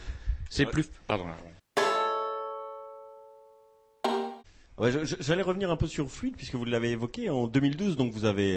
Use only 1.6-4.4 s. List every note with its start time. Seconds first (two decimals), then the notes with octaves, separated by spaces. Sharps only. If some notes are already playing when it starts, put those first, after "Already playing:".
1.77 G#3 E4 F4 A4 C#5
4.04 A#3 G4 A#4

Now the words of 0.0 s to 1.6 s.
C'est plus. Pardon.